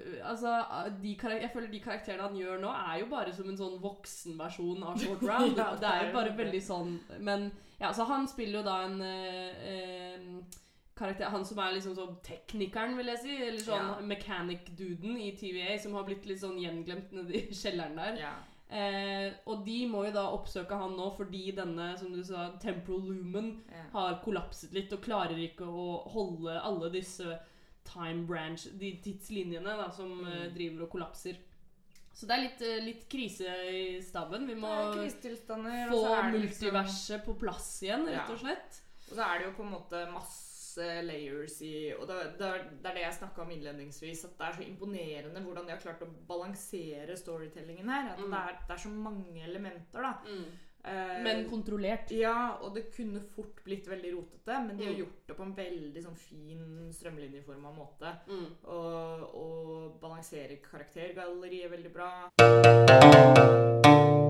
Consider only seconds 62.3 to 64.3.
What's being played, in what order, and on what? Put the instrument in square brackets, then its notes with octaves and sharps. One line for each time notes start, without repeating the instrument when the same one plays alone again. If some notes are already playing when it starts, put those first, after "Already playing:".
[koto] A#2
A#2
C3
D3
C3
A#2
D3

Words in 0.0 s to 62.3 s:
Altså, de Jeg føler de karakterene han gjør nå, er jo bare som en sånn voksenversjon av Short Round. Ja, det er det jo er bare veldig sånn Men ja, så han spiller jo da en eh, karakter Han som er liksom sånn teknikeren, vil jeg si. Eller sånn Ja. mechanic-duden i TVA, som har blitt litt sånn gjenglemt nedi kjelleren der. ja. Eh, og de må jo da oppsøke han nå fordi denne, som du sa, temporal lumen Ja. har kollapset litt og klarer ikke å holde alle disse time branch, de tidslinjene da, som Mm. eh, driver og kollapser. Så det er litt, eh, litt krise i staben. Vi må få multiverset er liksom- på plass igjen, rett og slett. Og så er det jo på en måte masse layers i Og det, det, det er det jeg snakka om innledningsvis, at det er så imponerende hvordan de har klart å balansere storytellingen her. At Mm. det, er, det er så mange elementer, da. Eh, Men kontrollert. ja, og det kunne fort blitt veldig rotete, men de har Mm. gjort det på en veldig sånn fin strømlinjeforma måte. Mm. Og, og balanserer karaktergalleriet veldig bra.